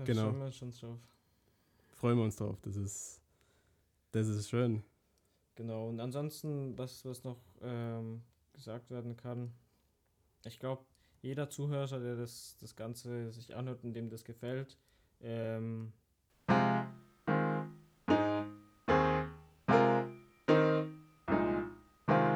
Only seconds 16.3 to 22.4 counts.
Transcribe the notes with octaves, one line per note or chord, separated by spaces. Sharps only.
C3 F3 G#3 F4
D#3 G#3 C4 F4
G#2 G#3 D#4
D#2 D#3 C4 G#4
C3 G#3 F4 A#4
D#3 C4 D#4 A#4
C2 A#2 F3 G#3 D#4
C3 D#3 G#3 C4 F4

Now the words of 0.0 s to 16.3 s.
Genau. freuen wir uns schon drauf. Freuen wir uns drauf. Das ist, das ist schön. Genau, und ansonsten, was, was noch ähm, gesagt werden kann, ich glaube, jeder Zuhörer, der das, das Ganze sich anhört und dem das gefällt, ähm,